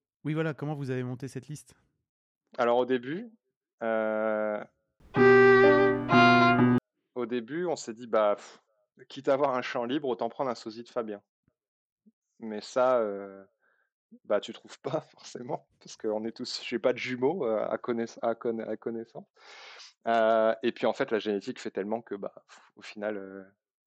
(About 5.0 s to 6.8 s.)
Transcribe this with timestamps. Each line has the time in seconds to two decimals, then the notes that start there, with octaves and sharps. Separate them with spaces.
5.16 B2 G4
5.63 D4
6.11 B2 F4
6.58 B2